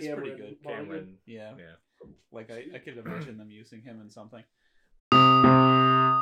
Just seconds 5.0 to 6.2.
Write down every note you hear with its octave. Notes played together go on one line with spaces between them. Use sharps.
C3 D#6
C3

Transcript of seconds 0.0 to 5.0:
Cameron pretty good. Monaghan. Cameron. Yeah. Yeah. Like I, I could imagine them using him in something.